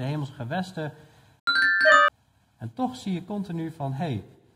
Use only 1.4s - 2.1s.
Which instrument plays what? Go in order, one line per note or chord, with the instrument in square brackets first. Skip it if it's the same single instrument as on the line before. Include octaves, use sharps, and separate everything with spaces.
[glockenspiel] F6
G6
A6
[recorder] D#5 [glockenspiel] G6
[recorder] D5 [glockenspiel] D#6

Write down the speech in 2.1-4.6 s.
En toch zie je continu van, hé, hey,